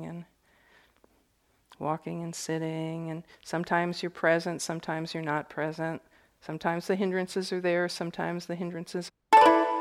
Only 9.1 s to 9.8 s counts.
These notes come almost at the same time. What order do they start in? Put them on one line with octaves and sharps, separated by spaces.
A4 D5 B4 E4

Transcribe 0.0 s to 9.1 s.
and walking and sitting, and sometimes you're present, sometimes you're not present. Sometimes the hindrances are there, sometimes the hindrances